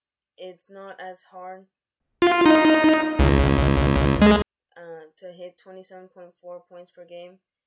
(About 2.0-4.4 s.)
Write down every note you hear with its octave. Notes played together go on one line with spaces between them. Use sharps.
F4
D#4
C#2
G#3